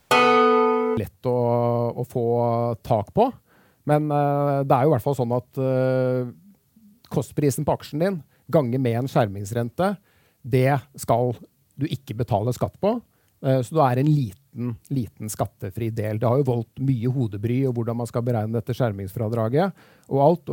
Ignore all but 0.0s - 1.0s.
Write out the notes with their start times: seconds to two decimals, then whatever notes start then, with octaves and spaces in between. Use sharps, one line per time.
0.11 B3 A4